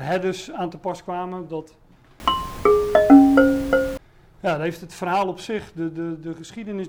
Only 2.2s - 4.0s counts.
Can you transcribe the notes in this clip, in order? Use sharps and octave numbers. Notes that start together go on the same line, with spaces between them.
C6
G#4
D#5
C#4
C5
C5